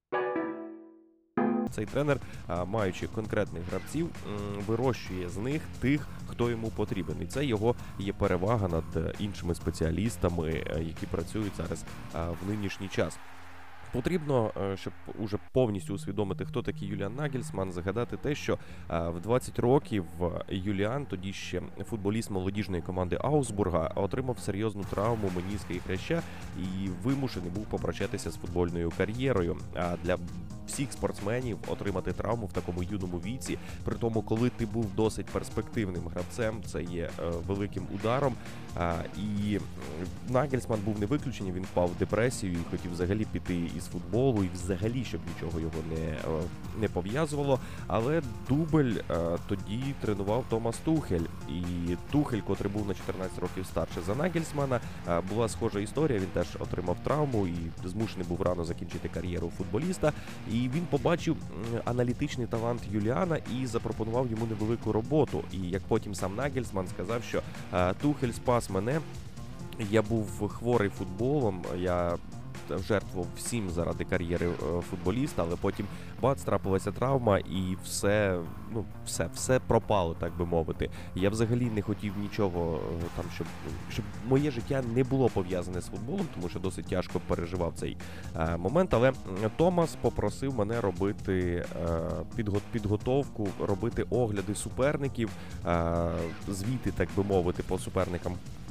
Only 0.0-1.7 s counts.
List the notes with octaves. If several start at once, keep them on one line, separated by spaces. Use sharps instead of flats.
F#4 B4 D5 G#5
E4
A3 B3 F4 G#4 G5